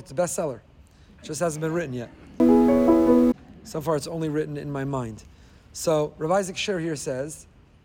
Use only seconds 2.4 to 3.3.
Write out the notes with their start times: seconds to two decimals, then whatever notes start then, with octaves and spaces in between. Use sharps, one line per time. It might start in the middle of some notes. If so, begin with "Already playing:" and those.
Already playing: B3 E4
2.49 G#4
2.68 C#5
2.88 E4
3.06 B3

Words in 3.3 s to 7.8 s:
So far, it's only written in my mind. So, Rav Isaac Sher here says